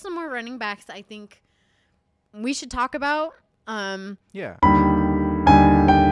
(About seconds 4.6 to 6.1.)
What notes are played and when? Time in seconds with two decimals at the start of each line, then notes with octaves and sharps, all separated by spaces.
4.62 D#2 D3 G3 B5
5.46 D#2 D3 G3 G#5
5.88 G5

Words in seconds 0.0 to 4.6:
some more running backs I think we should talk about um Yeah.